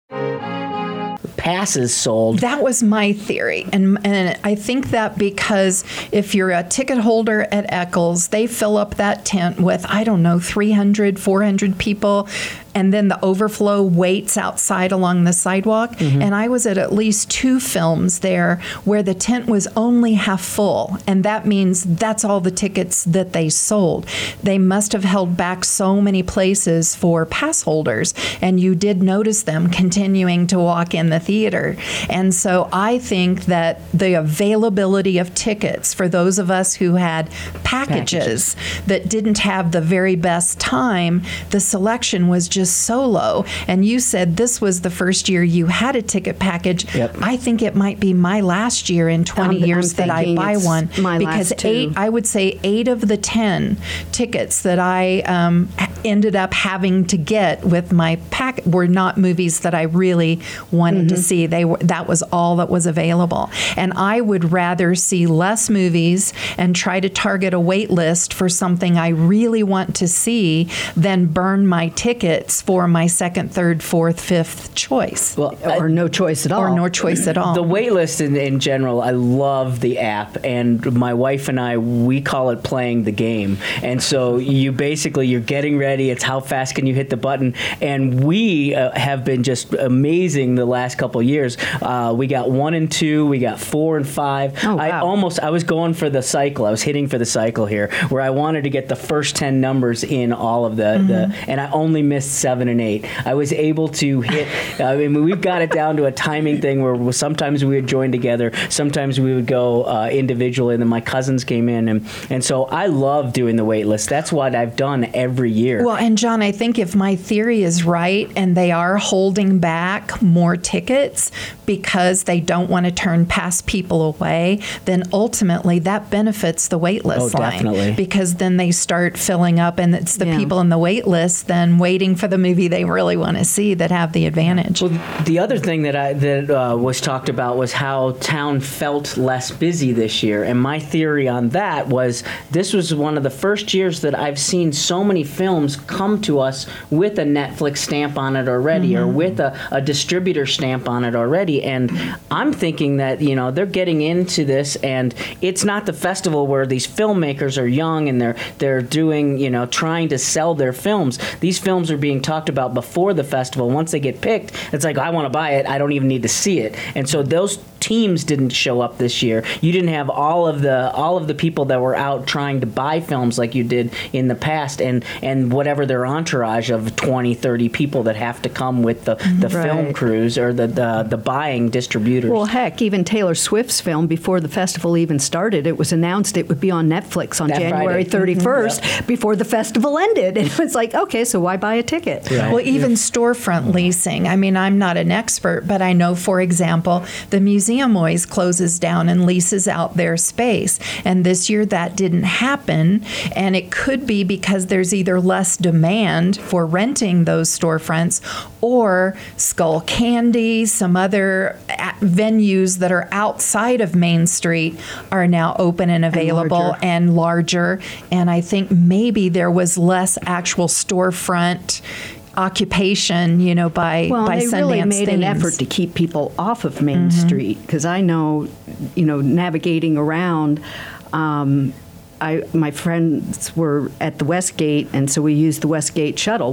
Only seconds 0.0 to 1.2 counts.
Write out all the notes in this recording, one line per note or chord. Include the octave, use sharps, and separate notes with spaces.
C#3 G#3 C4 A#4
A#2 F3 A#3 C#4 G#4
A#2 F3 G#3 C4 G#4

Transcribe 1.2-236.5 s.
passes sold. That was my theory. And, and I think that because if you're a ticket holder at Eccles, they fill up that tent with, I don't know, 300, 400 people. And then the overflow waits outside along the sidewalk. Mm-hmm. And I was at at least two films there where the tent was only half full. And that means that's all the tickets that they sold. They must have held back so many places for pass holders. And you did notice them continuing to walk in the theater. And so I think that the availability of tickets for those of us who had packages, that didn't have the very best time, the selection was just so low. And you said this was the first year you had a ticket package. Yep. I think it might be my last year in 20 I'm- years I'm that I buy one my because eight I would say eight of the 10 tickets that I um, ended up having to get with my pack were not movies that I really wanted to see. They were, that was all that was available. And I would rather see less movies and try to target a wait list for something I really want to see than burn my tickets for my second, third, fourth, fifth choice. Well, Or no choice at all. or no choice at all. The wait list in, in general, I love the app, and my wife and I we call it playing the game. And so you basically you're getting ready. It's how fast can you hit the button? And we uh, have been just amazing the last couple of years. Uh, we got one and two, we got four and five. Oh, I almost I was going for the cycle. I was hitting for the cycle here, where I wanted to get the first ten numbers in all of the, the and I only missed seven and eight. I was able to hit. I mean, we've got it down to a timing thing where sometimes we would join together, sometimes we would go uh, individually, and then my cousins came in, and and so I love doing the wait list. That's what I've done every year. year. Well, and John, I think if my theory is right and they are holding back more tickets because they don't want to turn past people away, then ultimately that benefits the wait list Oh, line. definitely. Because then they start filling up and it's the Yeah. people in the wait list then waiting for the movie they really want to see that have the advantage. Well, the other thing that I that uh, was talked about was how town felt less busy this year, and my theory on that was this was one of the first years that I've seen so many films come to us with a Netflix stamp on it already, or with a, a distributor stamp on it already, and I'm thinking that you know they're getting into this, and it's not the festival where these filmmakers are young and they're they're doing you know trying to sell their films. These films are being talked about before the festival. Once they get picked, it's like I want to buy it. I don't even need to see it. And so those teams didn't show up this year. You didn't have all of the all of the people that were out trying to buy films like you did in the past and and whatever their entourage of 20 30 people that have to come with the the film crews or the the, the buying distributors. Well, heck, even Taylor Swift's film, before the festival even started, it was announced it would be on Netflix on That January mm-hmm. Friday. 31st before the festival ended. And it was like, okay, so why buy a ticket? Right. Well, even storefront leasing. I mean, I'm not an expert, but I know, for example, the museum always closes down and leases out their space. And this year that didn't happen. And it could be because there's either less demand for renting those storefronts or Skullcandy, some other uh, venues that are outside of Main Street are now open and available larger. and larger. And I think maybe there was less actual storefront occupation, you know, by Well, by they Sundance really made an effort to keep people off of Main Mm-hmm. Street because I know, you know, navigating around. Um, I, my friends were at the Westgate, and so we used the Westgate shuttle.